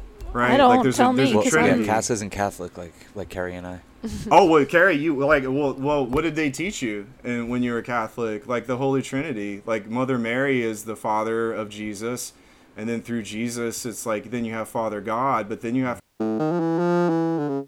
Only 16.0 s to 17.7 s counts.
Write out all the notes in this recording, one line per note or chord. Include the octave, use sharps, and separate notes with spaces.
A2
D#3
F3
E3
F3
E3
D3
C#3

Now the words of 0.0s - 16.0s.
right? I don't. there's Tell a, there's me, a 'cause Well, yeah, Cass isn't Catholic like like Carrie and I. oh well, Carrie, you like well, well, what did they teach you and when you were a Catholic? Like the Holy Trinity, like Mother Mary is the Father of Jesus, and then through Jesus, it's like then you have Father God, but then you have